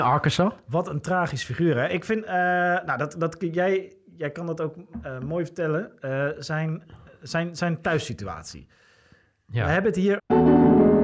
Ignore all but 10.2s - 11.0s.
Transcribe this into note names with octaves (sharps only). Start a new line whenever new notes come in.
E2 F#4 A4
D4 F#4
D3 G#3 A3
G#3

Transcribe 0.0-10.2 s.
Arkansas. Wat een tragisch figuur, hè? Ik vind, eh, nou, dat, dat, jij, jij kan dat ook eh, mooi vertellen. Eh, zijn, zijn, zijn thuissituatie. Ja. We hebben het hier